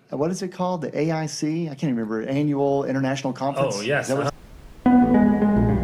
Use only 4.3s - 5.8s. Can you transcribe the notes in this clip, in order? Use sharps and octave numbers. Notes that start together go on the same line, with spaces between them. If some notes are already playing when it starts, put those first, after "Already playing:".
B3
A1
G#3
G#3
A#1
G2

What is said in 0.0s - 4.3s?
uh, What is it called? The AIC? I can't even remember. Annual International Conference. oh yes, Is that what uh-huh.